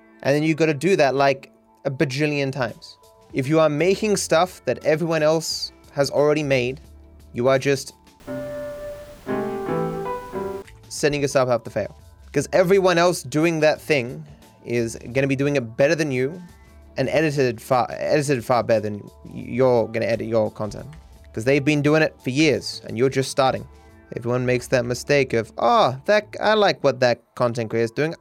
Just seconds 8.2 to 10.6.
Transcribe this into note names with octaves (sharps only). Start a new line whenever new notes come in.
C3 D5
C3 G#3 A3 G4
E3 A3
B4
F#2 G3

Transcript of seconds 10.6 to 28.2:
setting yourself up to fail. Because everyone else doing that thing is going to be doing it better than you and edited far edited far better than you're going to edit your content. Because they've been doing it for years and you're just starting. Everyone makes that mistake of, oh, that I like what that content creator is doing.